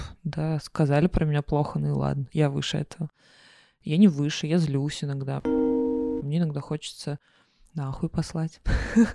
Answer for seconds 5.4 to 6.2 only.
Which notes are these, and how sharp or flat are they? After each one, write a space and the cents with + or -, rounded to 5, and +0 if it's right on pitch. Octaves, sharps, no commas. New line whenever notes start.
C4 +0 D#4 +0 A#4 +0